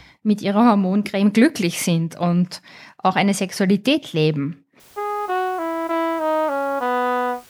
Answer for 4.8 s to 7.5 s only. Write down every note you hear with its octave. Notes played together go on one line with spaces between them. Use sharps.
G#4
F#4
E4
E4
D#4
C#4
B3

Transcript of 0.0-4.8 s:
mit ihrer Hormoncreme glücklich sind und auch eine Sexualität leben